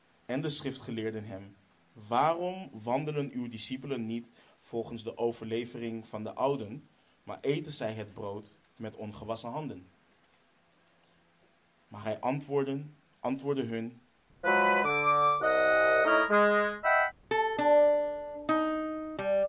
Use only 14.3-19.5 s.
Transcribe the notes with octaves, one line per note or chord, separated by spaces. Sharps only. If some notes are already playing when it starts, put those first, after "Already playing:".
F3 F#3 G#3 B4
D3 D6
C2 D#5 F#5
A3 D#4 E4 A#4 C#5 D#5
G#3
D#5 E5 F#5 G5 B5 E6
A4
D4
D#4
G3